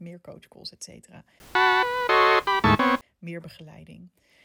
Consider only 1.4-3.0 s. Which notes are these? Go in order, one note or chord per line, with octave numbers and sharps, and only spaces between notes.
F#4 F#5 A5 B5
B4
F#4 A4 C#5 D#5 C6
G4 B5
D#2 A2 G#3 E5 A5 C#6
B3 C4 C#5